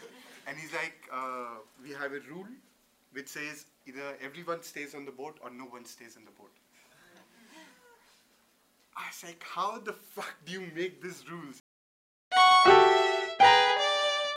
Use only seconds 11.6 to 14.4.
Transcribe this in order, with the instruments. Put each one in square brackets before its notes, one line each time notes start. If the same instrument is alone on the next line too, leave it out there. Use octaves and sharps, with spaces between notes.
[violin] F#5 C#6
[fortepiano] F#4 G4 A4 [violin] E5
[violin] G#4 B4 [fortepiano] G5 A#5
[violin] D5